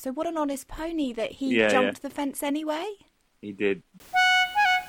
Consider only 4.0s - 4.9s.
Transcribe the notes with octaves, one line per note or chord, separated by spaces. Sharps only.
F#5
G#5
F#5